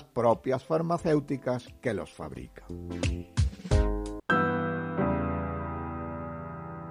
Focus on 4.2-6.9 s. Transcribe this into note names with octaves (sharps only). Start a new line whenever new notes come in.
G2 E3 B3 E6 G6
E2 C#3 G3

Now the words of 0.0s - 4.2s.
propias farmacéuticas que los fabrican.